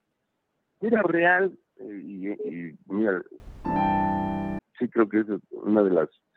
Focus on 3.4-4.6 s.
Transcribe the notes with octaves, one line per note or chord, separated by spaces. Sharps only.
G2 E3 C4 A5
G5
A5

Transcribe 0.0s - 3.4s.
Era real, eh, y, mira,